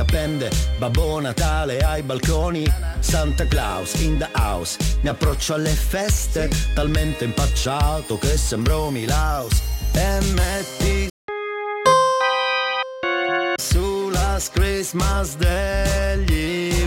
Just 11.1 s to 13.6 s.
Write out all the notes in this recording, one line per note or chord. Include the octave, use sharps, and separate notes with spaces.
G#4
C5
G5 B5 D#6
F4 C#5 F#5